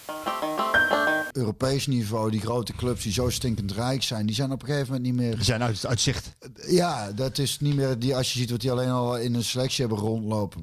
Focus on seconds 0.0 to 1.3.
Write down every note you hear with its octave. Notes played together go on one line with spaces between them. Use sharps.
D#3
A3 C4 G4
D#3
A3 C4 G4
D#3 G6
A3 D4
D#3